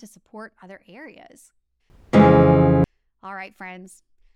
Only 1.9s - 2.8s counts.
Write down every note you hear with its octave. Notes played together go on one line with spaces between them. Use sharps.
F2 C#3 E3 G#3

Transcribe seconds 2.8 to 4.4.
All right, friends,